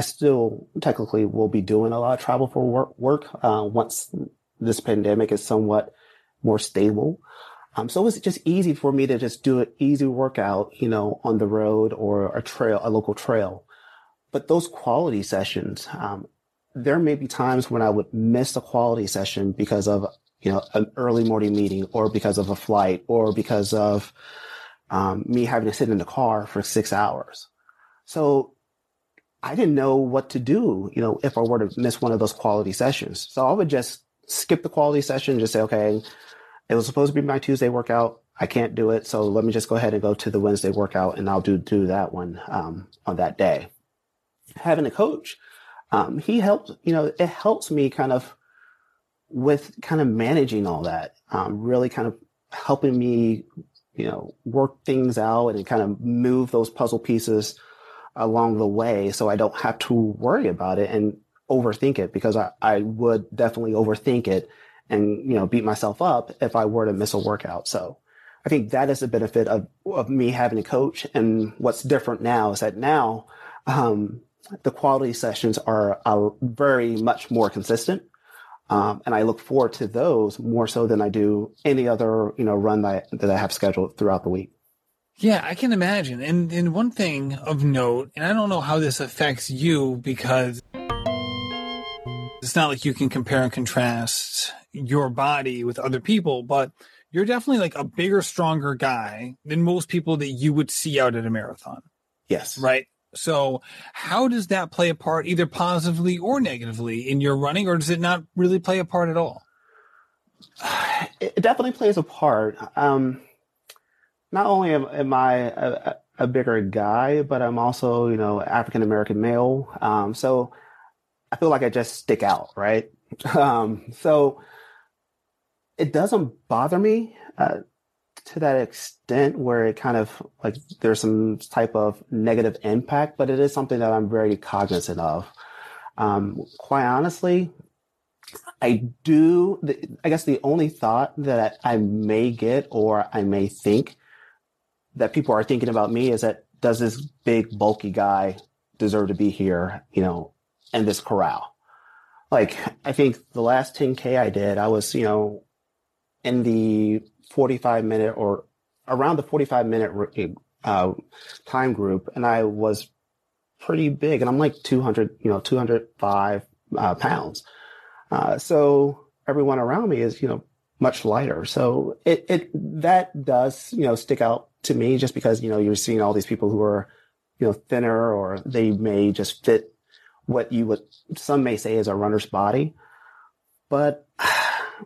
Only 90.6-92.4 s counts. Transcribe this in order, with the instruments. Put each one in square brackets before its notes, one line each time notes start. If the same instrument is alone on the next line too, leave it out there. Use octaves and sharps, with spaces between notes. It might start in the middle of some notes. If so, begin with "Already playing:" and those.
[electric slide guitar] C4 D4 F4
[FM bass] E1 [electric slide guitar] G2 A#2 A#4 [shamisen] A#3 [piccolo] G7
[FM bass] B3 [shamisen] E5 [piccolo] C6
[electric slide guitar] G#4 A4 F5
[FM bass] B2 [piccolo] C6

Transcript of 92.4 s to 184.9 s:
it's not like you can compare and contrast your body with other people, but you're definitely like a bigger, stronger guy than most people that you would see out at a marathon. Yes. Right. So how does that play a part either positively or negatively in your running, or does it not really play a part at all? It definitely plays a part. Um, not only am, am I a, a, bigger guy, but I'm also, you know, African American male. Um, so I feel like I just stick out, right? Um, so it doesn't bother me uh, to that extent where it kind of like there's some type of negative impact, but it is something that I'm very cognizant of. Um, quite honestly, I do. I guess the only thought that I may get or I may think that people are thinking about me is that does this big bulky guy deserve to be here? You know, in this corral? Like I think the last 10k I did, I was you know in the 45 minute or around the 45 minute uh, time group, and I was pretty big, and I'm like 200, you know, 205 uh, pounds. Uh, so everyone around me is, you know, much lighter. So it, it, that does, you know, stick out to me just because, you know, you're seeing all these people who are, you know, thinner or they may just fit what you would, some may say is a runner's body. But